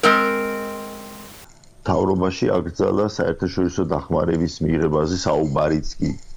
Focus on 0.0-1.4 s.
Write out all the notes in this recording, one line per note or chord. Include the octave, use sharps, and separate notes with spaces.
G#3 C4 A#4